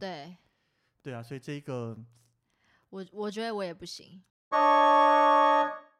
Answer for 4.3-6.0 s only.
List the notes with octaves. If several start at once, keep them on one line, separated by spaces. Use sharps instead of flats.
D4 C#5 D#5 C#6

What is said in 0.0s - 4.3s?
对。对啊，所以这一个。我我觉得我也不行。